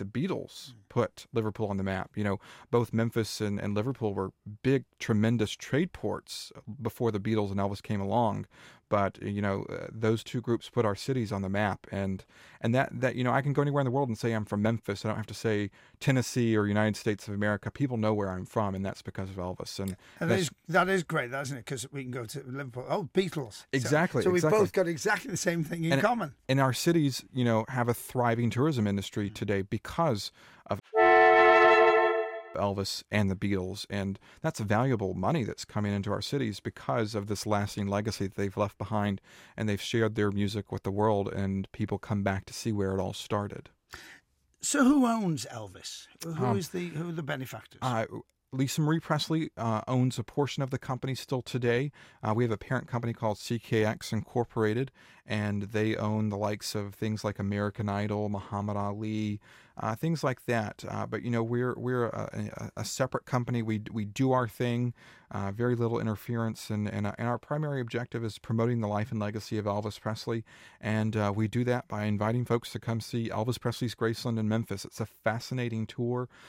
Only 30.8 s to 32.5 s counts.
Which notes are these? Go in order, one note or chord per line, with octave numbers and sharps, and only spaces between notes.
F4 A4 E5 F#5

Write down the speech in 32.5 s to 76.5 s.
Elvis and the Beatles. And that's valuable money that's coming into our cities because of this lasting legacy that they've left behind. And they've shared their music with the world, and people come back to see where it all started. So, who owns Elvis? Who um, is the who are the benefactors? Uh, Lisa Marie Presley uh, owns a portion of the company still today. Uh, we have a parent company called CKX Incorporated, and they own the likes of things like American Idol, Muhammad Ali, uh, things like that. Uh, but you know, we're we're a, a, separate company. We we do our thing, uh, very little interference, and and, uh, and, our primary objective is promoting the life and legacy of Elvis Presley, and we do that by inviting folks to come see Elvis Presley's Graceland in Memphis. It's a fascinating tour.